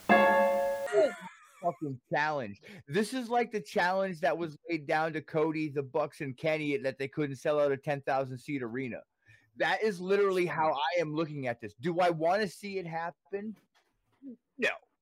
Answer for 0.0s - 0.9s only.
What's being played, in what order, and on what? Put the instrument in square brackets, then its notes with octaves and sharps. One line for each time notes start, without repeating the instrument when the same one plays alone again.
[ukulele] C#5 F5 A5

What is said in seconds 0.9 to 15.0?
This is a fucking challenge. This is like the challenge that was laid down to Cody, the Bucks, and Kenny that they couldn't sell out a 10,000 seat arena. That is literally how I am looking at this. Do I want to see it happen? No,